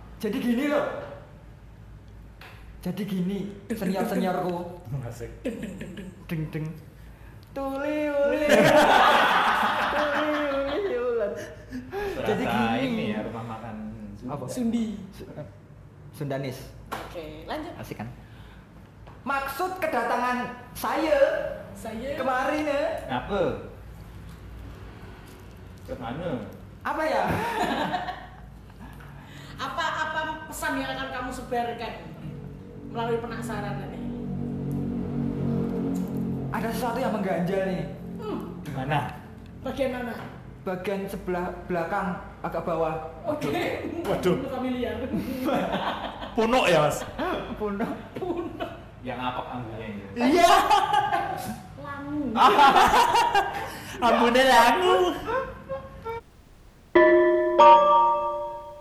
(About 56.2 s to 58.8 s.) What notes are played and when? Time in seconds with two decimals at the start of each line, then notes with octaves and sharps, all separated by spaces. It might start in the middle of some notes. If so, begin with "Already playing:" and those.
56.95 F4 D#5
57.59 D5 A#5 D6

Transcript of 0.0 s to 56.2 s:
Jadi gini loh. Jadi gini, senior-seniorku. asik. deng deng tuli uli tuli uli ulat jadi gini ini ya rumah makan Apa? Sundi. Sundanis Oke, lanjut. asik kan maksud kedatangan saya Saya kemarin ya Apa? Ke mana? apa ya apa apa pesan yang akan kamu sebarkan melalui penaksaran ini? ada sesuatu yang mengganjal nih Hmm, Di mana? bagian mana? bagian sebelah belakang agak bawah Oke. Waduh. Untuk familiar. Punuk ya Mas? punah Yang apa ambilnya ini? iya Langu. Ambune lagu.